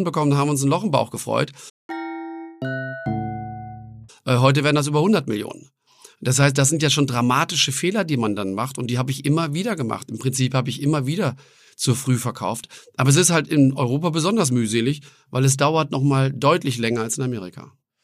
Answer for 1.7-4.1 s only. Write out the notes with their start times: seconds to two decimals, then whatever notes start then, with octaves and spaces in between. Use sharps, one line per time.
1.89 E4 G5 A#6
2.62 C3 E5 F#6
3.06 C#2 A2 F#5